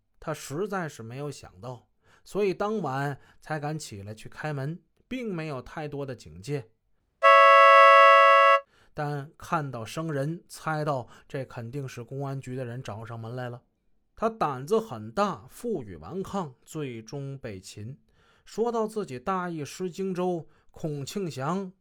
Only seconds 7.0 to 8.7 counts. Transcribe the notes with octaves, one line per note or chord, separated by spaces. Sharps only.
C#5 E5